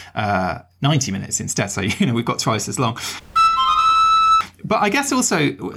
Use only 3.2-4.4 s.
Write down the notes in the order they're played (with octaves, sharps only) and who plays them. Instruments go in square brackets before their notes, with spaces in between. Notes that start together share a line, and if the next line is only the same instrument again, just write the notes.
[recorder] E6
C6
D#6
E6